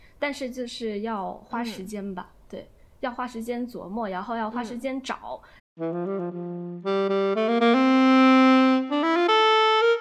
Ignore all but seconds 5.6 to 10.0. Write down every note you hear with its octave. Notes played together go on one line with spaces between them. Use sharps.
E3
F3
G3
F3
F3
G3
G3
A3
A#3
A#3
C4
D4
E4
F4
A4
A#4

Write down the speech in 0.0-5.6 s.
但是就是要花时间吧，对，要花时间琢磨，然后要花时间找